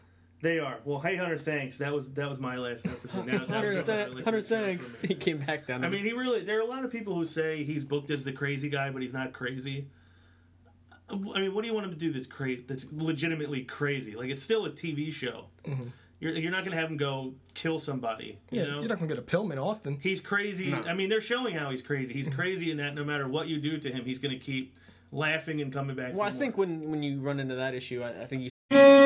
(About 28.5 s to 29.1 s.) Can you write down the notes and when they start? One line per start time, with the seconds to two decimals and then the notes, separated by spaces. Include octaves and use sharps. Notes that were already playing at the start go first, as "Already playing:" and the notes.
28.72 C#4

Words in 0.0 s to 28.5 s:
they are. Well, hey Hunter, thanks. That was that was my last note for today. Now, that Hunter, all th- Hunter, the show for thanks. He came back down. I mean, he really. There are a lot of people who say he's booked as the crazy guy, but he's not crazy. I mean, what do you want him to do that's crazy? That's legitimately crazy. Like it's still a TV show. Mm-hmm. You're you're not going to have him go kill somebody. You yeah, know, you're not gonna get a Pillman Austin. he's crazy. No. I mean, they're showing how he's crazy. He's mm-hmm. crazy in that no matter what you do to him, he's going to keep laughing and coming back. well, I for think when when you run into that issue, I, I think you